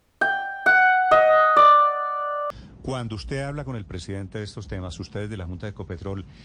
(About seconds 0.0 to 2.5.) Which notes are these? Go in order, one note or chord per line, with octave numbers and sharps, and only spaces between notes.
G5
F#5
D#5
D5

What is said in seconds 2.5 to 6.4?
Cuando usted habla con el presidente de estos temas, usted de la Junta de Ecopetrol,